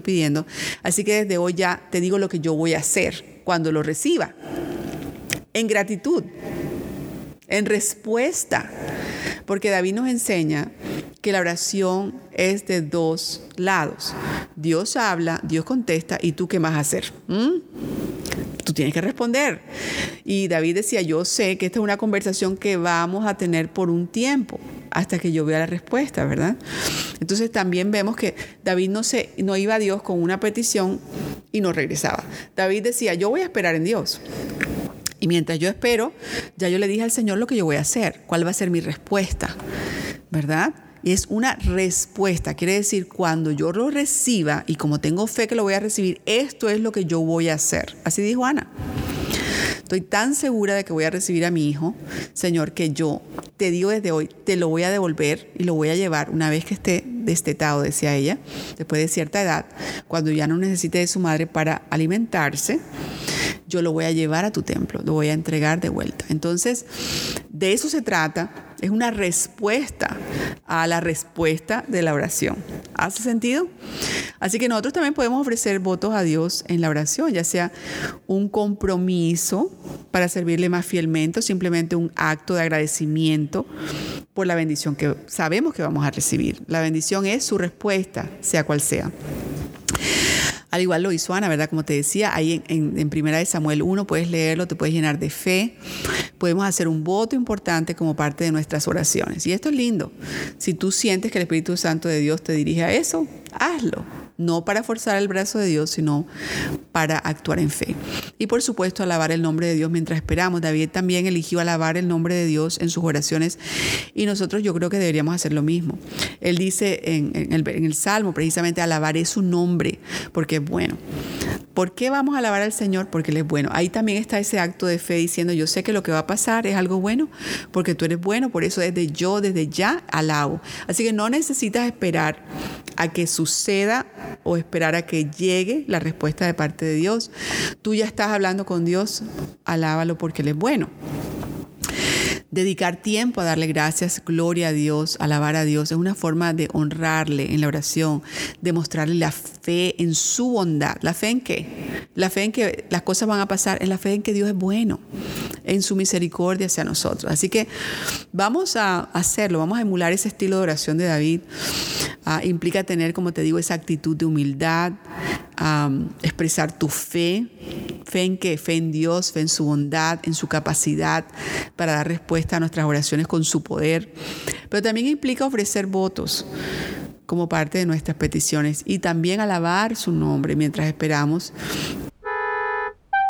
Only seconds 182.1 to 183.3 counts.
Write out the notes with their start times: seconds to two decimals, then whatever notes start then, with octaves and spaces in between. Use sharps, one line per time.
182.25 G#4 A4 B4
183.13 G5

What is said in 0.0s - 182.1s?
pidiendo, así que desde hoy ya te digo lo que yo voy a hacer cuando lo reciba. En gratitud, en respuesta, porque David nos enseña que la oración es de dos lados. Dios habla, Dios contesta y tú qué vas a hacer. ¿Mm? Tú tienes que responder. Y David decía, yo sé que esta es una conversación que vamos a tener por un tiempo hasta que yo vea la respuesta, ¿verdad? Entonces también vemos que David no, se, no iba a Dios con una petición y no regresaba. David decía, yo voy a esperar en Dios. Y mientras yo espero, ya yo le dije al Señor lo que yo voy a hacer, cuál va a ser mi respuesta, ¿verdad? Es una respuesta, quiere decir, cuando yo lo reciba y como tengo fe que lo voy a recibir, esto es lo que yo voy a hacer. Así dijo Ana. Estoy tan segura de que voy a recibir a mi hijo, Señor, que yo te digo desde hoy, te lo voy a devolver y lo voy a llevar una vez que esté destetado, decía ella, después de cierta edad, cuando ya no necesite de su madre para alimentarse yo lo voy a llevar a tu templo, lo voy a entregar de vuelta. Entonces, de eso se trata, es una respuesta a la respuesta de la oración. ¿Hace sentido? Así que nosotros también podemos ofrecer votos a Dios en la oración, ya sea un compromiso para servirle más fielmente o simplemente un acto de agradecimiento por la bendición que sabemos que vamos a recibir. La bendición es su respuesta, sea cual sea. Al igual lo hizo Ana, ¿verdad? Como te decía, ahí en, Primera de Samuel 1 puedes leerlo, te puedes llenar de fe. Podemos hacer un voto importante como parte de nuestras oraciones. Y esto es lindo. Si tú sientes que el Espíritu Santo de Dios te dirige a eso, hazlo no para forzar el brazo de Dios, sino para actuar en fe. Y por supuesto, alabar el nombre de Dios mientras esperamos. David también eligió alabar el nombre de Dios en sus oraciones y nosotros yo creo que deberíamos hacer lo mismo. Él dice en, el, Salmo precisamente, alabaré su nombre porque es bueno. ¿Por qué vamos a alabar al Señor? Porque Él es bueno. Ahí también está ese acto de fe diciendo, yo sé que lo que va a pasar es algo bueno, porque tú eres bueno, por eso desde yo, desde ya, alabo. Así que no necesitas esperar a que suceda o esperar a que llegue la respuesta de parte de Dios. Tú ya estás hablando con Dios, alábalo porque Él es bueno. Dedicar tiempo a darle gracias, gloria a Dios, alabar a Dios, es una forma de honrarle en la oración, de mostrarle la fe en su bondad. ¿La fe en qué? La fe en que las cosas van a pasar, es la fe en que Dios es bueno, en su misericordia hacia nosotros. Así que vamos a hacerlo, vamos a emular ese estilo de oración de David. Ah, implica tener, como te digo, esa actitud de humildad, expresar tu fe, fe en qué? Fe en Dios, fe en su bondad, en su capacidad para dar respuesta a nuestras oraciones con su poder. Pero también implica ofrecer votos como parte de nuestras peticiones y también alabar su nombre mientras esperamos